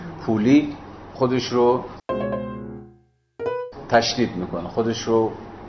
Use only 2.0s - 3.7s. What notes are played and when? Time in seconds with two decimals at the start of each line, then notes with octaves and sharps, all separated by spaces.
2.09 C#2 B2 G#3 C5
2.21 C#5
2.32 C5
3.39 A#4
3.46 B4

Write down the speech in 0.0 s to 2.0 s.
پولی خودش رو